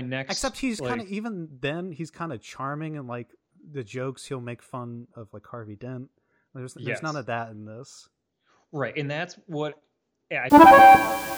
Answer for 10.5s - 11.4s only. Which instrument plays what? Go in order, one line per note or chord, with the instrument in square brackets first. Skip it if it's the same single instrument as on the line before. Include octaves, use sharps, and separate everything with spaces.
[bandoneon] D4
E4
G5
C#5
G5